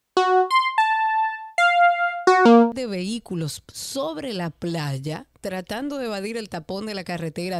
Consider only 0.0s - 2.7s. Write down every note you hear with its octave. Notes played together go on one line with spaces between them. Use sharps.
F#4
C6
A5
F5
F#4
A#3